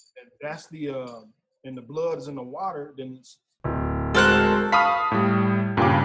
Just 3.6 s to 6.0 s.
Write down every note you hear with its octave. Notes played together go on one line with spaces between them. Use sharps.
D1
G#3 F#4 A4 A#4 C5 F#6
F5 A5 B5 C#6 D#6 F6 B6
A2 G3
G2 A#2 C#3 G5 D6